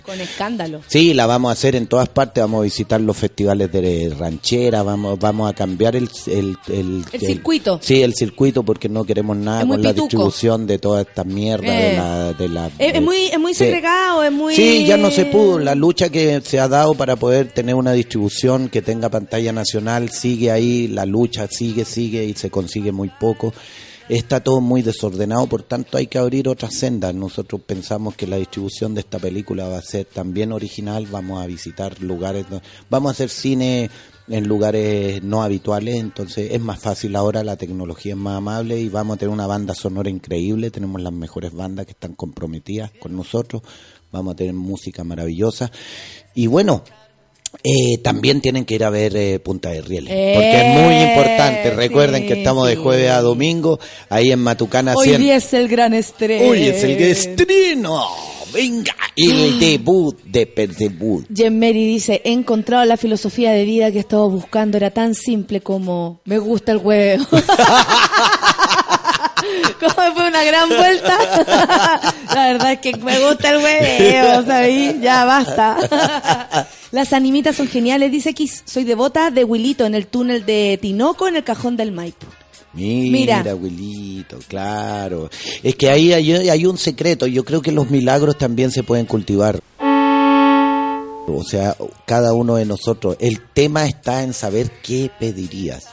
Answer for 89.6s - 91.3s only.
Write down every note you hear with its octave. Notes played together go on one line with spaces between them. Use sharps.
C#4 A4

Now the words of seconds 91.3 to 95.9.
O sea, cada uno de nosotros. El tema está en saber qué pedirías.